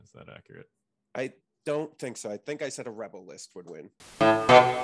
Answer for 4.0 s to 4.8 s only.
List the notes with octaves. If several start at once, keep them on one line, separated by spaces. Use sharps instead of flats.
A2
B2